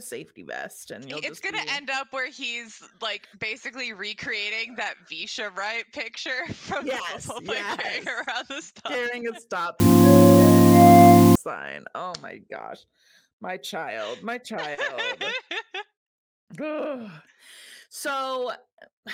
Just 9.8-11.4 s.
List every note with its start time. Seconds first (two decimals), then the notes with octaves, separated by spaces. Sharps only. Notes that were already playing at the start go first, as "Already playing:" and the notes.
Already playing: G#2 F3 A#3 C#4 F4
10.03 C#5
10.38 D#5
10.73 F5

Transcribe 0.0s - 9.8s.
safety vest and you'll it's just gonna be- end up where he's like basically recreating that Visha Wright picture from Yes, the player carrying yes. around the stuff. carrying a stop